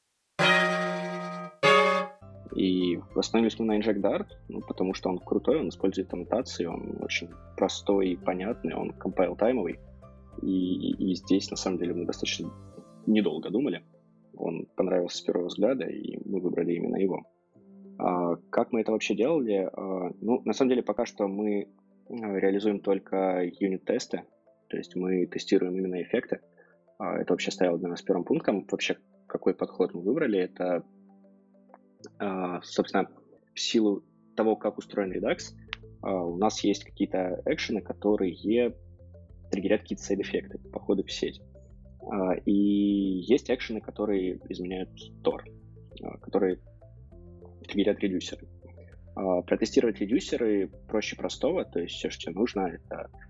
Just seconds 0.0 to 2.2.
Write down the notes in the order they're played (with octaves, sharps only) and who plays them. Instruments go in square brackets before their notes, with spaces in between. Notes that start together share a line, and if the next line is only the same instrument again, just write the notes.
[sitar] F3 A#4 D#5
F#3 G#4 C#5